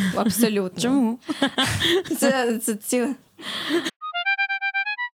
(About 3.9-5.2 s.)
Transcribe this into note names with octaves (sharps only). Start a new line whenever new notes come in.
D#6
F5
G5
G5
G5
G5
G5
G#5
B5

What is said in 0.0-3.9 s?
Абсолютно. Чому? Це, це ці...